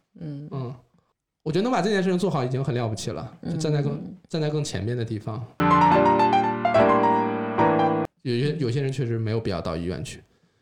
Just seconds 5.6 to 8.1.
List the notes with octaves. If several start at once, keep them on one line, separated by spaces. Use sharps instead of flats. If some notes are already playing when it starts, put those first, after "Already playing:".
Already playing: F2 D3 G3 D4
C6
A#5
A#2 G3 D4 A5
A#5
A5
G5
A5
F5
A2 G3 A#3 D4 E5
C6
A#5
A2 E3 A#3 D4 A#5
G5